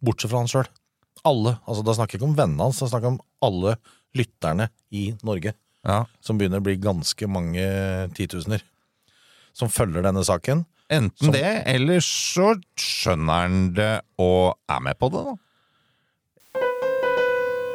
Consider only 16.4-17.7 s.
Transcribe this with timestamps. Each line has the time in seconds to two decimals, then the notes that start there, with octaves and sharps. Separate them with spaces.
16.55 C5
16.61 B4
16.82 C5
17.03 B4
17.17 B4